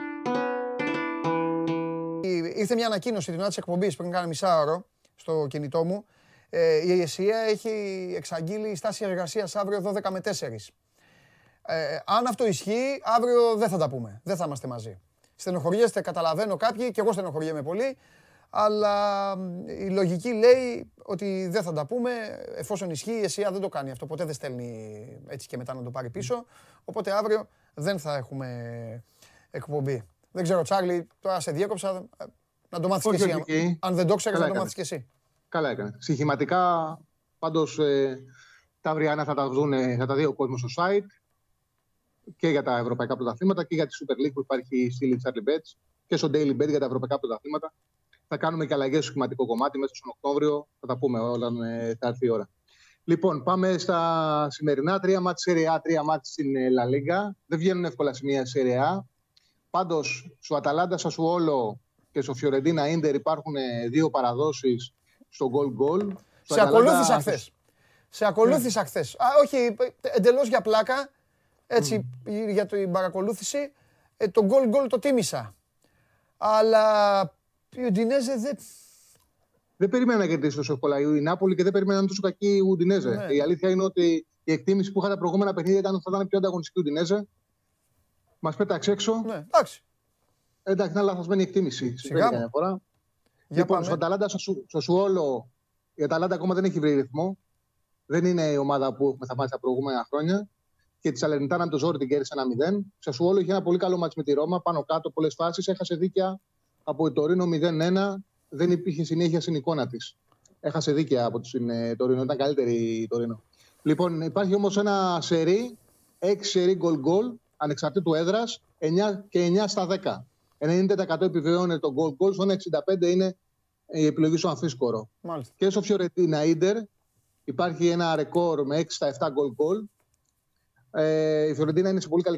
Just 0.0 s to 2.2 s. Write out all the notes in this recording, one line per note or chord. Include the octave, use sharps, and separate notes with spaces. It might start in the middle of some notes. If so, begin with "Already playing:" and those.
Already playing: D4 E4
B3
C#4
D4
E4
D4
E3
E3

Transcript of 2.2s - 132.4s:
ήρθε μια ανακοίνωση την ώρα της εκπομπής πριν κάνα μισάωρο στο κινητό μου, ε, η ΕΣΥΑ έχει εξαγγείλει στάση εργασίας αύριο 12 με 4. Ε, αν αυτό ισχύει, αύριο δεν θα τα πούμε. Δεν θα είμαστε μαζί. Στενοχωριέστε, καταλαβαίνω κάποιοι, και εγώ στενοχωριέμαι πολύ, αλλά μ, η λογική λέει ότι δεν θα τα πούμε εφόσον ισχύει. Η ΕΣΥΑ δεν το κάνει αυτό. Ποτέ δεν στέλνει έτσι και μετά να το πάρει πίσω. Οπότε αύριο δεν θα έχουμε εκπομπή. Δεν ξέρω, Τσάρλι, τώρα σε διέκοψα. Ε, Να το μάθεις Όχι, και εσύ. όχι, αν- οκ. Αν δεν το ξέρεις, να Καλά το μάθεις έκανες. και εσύ. Καλά έκανες. Στοιχηματικά, πάντως τα αυριανά θα τα δουν, θα τα δει ο κόσμος στο site και για τα ευρωπαϊκά πρωταθλήματα και για τη Super League που υπάρχει στη Charlie Bets και στο Daily Bet για τα ευρωπαϊκά πρωταθλήματα. Θα κάνουμε και αλλαγές στο στοιχηματικό κομμάτι μέσα στον Οκτώβριο. Θα τα πούμε όταν ε, θα έρθει η ώρα. Λοιπόν, πάμε στα σημερινά. Τρία μάτς Serie A, τρία μάτς στην ε, La Liga. Δεν βγαίνουν εύκολα σημεία Serie A. Πάντως, στο Αταλάντα Σασουόλο και στο Φιωρεντίνα Ίντερ υπάρχουν ε, δύο παραδόσεις στο goal goal. Στο Σε Αταλάντα- ακολούθησα χθες. Σε ακολούθησα χθες. Όχι, εντελώς για πλάκα. Έτσι, για την παρακολούθηση. Ε, το γκολ γκολ το τίμησα. Αλλά η Ουντινέζε δεν. Δεν περίμενα να κερδίσει τόσο εύκολα η Νάπολη και δεν περίμενα να είναι τόσο κακή η Ουντινέζε. Ναι. Η αλήθεια είναι ότι η εκτίμηση που είχα τα προηγούμενα παιχνίδια ήταν ότι θα ήταν πιο ανταγωνιστική η Ουντινέζε. Μας πέταξε έξω. Ναι, εντάξει. Εντάξει, είναι λαθασμένη εκτίμηση. Συμβαίνει μου. καμιά φορά. Για λοιπόν, πάμε. στο Αταλάντα, στο, Σου- στο Σουόλο, η Αταλάντα ακόμα δεν έχει βρει ρυθμό. Δεν είναι η ομάδα που έχουμε θαυμάσει τα προηγούμενα χρόνια. Και της Αλερνιτάνα με το ζόρι την κέρδισε ένα 0. Στο Σουόλο είχε ένα πολύ καλό μάτς με τη Ρώμα, πάνω κάτω, πολλές φάσεις. Έχασε δίκαια από το Τωρίνο 0-1. Δεν υπήρχε συνέχεια στην εικόνα της. Έχασε δίκαια από την ε, Τωρίνο. Ήταν καλύτερη η Τωρίνο. Λοιπόν, υπάρχει όμως ένα σερί, 6 σερί γκολ γκολ, ανεξαρτήτου έδρας, 9 και 9 στα 10. 90% επιβεβαιώνεται το γκολ γκολ, στο 65 είναι η επιλογή στο αμφίσκορο. Μάλιστα. Και στο Φιωρετίνα Ίντερ υπάρχει ένα ρεκόρ με 6 στα 7 γκολ γκολ. Ε, η Φιωρεντίνα είναι σε πολύ καλή